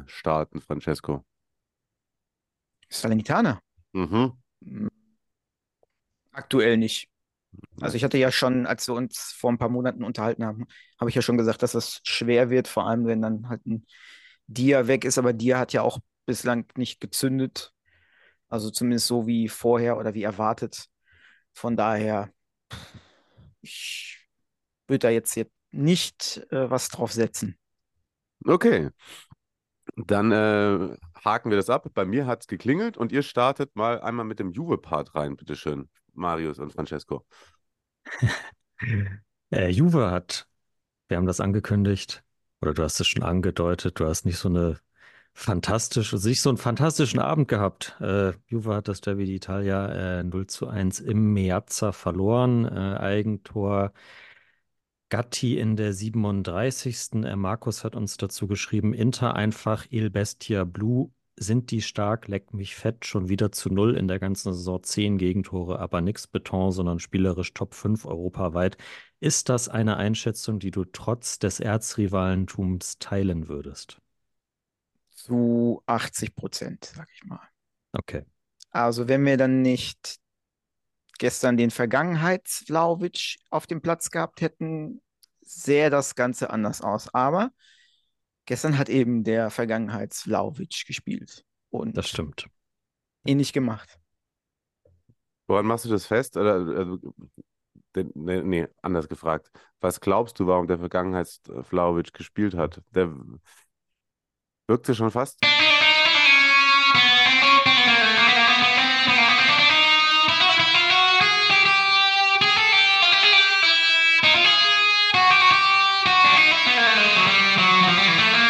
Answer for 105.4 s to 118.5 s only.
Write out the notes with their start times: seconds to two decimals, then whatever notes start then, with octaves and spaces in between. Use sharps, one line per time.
105.43 D4
105.59 D#4
105.70 D4
105.81 D#4
106.05 E4
106.15 D4
106.25 C#4
106.95 B3
107.26 C4
107.42 C#4
107.66 C4
107.77 B3
107.87 A#3
108.01 A3
108.17 A#3
108.27 B3
108.36 A#3
108.47 B3
108.62 B3
108.77 C4
109.08 B3
109.18 A#3
109.28 B3
109.38 C4
109.48 D4
109.59 D4
109.69 D#4
110.29 E4
110.40 F#4
110.49 E4
110.60 E4
110.74 F4
110.90 F#4
111.21 G#4
111.51 G4
111.66 G4
112.42 G#4
112.56 A4
112.72 G4
113.02 F4
113.12 G4
113.23 G#4
113.33 G4
113.63 E4
114.24 D#4
114.34 F4
114.44 G#4
115.15 F#4
115.30 G4
115.41 F#4
115.51 G4
116.06 F#4
116.24 D4
116.37 D#4
116.51 E4
116.67 B3
116.77 A#3
116.87 A3
116.97 G#3
117.16 F#3
117.27 G3
117.58 F#3
117.83 F#3
117.88 F3
117.97 G3
118.08 E3
118.18 A3
118.33 A#3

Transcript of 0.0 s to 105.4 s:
starten, Francesco? Salernitana. Mhm. Aktuell nicht. Also ich hatte ja schon, als wir uns vor ein paar Monaten unterhalten haben, habe ich ja schon gesagt, dass das schwer wird, vor allem wenn dann halt ein Dia weg ist, aber Dia hat ja auch bislang nicht gezündet. Also zumindest so wie vorher oder wie erwartet. Von daher, ich würde da jetzt, jetzt nicht äh, was drauf setzen. Okay. Dann äh, haken wir das ab. Bei mir hat es geklingelt und ihr startet mal einmal mit dem Juve-Part rein, bitteschön, Marius und Francesco. Äh, Juve hat, wir haben das angekündigt, oder du hast es schon angedeutet, du hast nicht so eine fantastische, nicht so einen fantastischen Abend gehabt. Äh, Juve hat das Derby d'Italia äh, 0 zu 1 im Meazza verloren. Äh, Eigentor Gatti in der 37. Äh, Markus hat uns dazu geschrieben, Inter einfach Il Bestia Blue. Sind die stark, leck mich fett, schon wieder zu null in der ganzen Saison, zehn Gegentore, aber nix Beton, sondern spielerisch Top 5 europaweit. Ist das eine Einschätzung, die du trotz des Erzrivalentums teilen würdest? Zu 80 Prozent, sag ich mal. Okay. Also wenn wir dann nicht gestern den Vergangenheits-Vlahovic auf dem Platz gehabt hätten, sähe das Ganze anders aus. Aber gestern hat eben der Vergangenheits-Vlahovic gespielt und Das stimmt. ähnlich gemacht. Woran machst du das fest? Oder, den- nee, nee, anders gefragt. Was glaubst du, warum der Vergangenheits-Vlahovic gespielt hat? Der wirkte schon fast